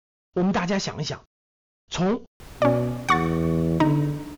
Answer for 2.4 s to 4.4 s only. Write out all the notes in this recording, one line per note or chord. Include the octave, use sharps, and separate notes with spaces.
B2 C#4 D5
E2 F#5 C#6 A6
D3 D#4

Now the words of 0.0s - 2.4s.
我们大家想一想，从